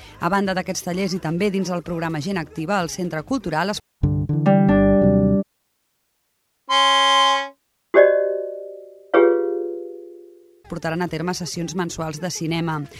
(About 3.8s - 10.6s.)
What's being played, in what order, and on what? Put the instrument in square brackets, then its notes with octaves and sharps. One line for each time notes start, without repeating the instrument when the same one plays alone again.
[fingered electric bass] C2 G2 D3
D3 E3
[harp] G3
[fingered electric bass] G1 [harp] D4
[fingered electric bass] D#2 C3 F#3
[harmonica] C#4 C6
[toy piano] F#4 G4 C5 D5 D#5
F4 G4 G#4 B4 C#5 F5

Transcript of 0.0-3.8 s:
A banda d'aquests tallers i també dins el programa Gent Activa, al Centre Cultural es